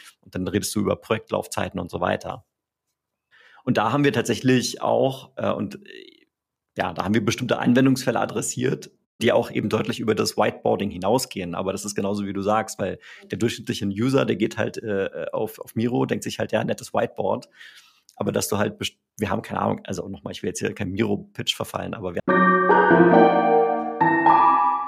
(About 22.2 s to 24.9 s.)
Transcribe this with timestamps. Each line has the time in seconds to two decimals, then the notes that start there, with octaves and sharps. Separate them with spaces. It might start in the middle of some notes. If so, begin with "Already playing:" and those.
22.28 F#3 C#5 D6 G6 A#6
22.69 G#4 B4 A#5 F#6 G6
22.90 F3 E4 A#4
23.11 A#3 D#4 D5 F#5 G5
24.01 E3 A5 A#6
24.26 G#5 A5 B5 D6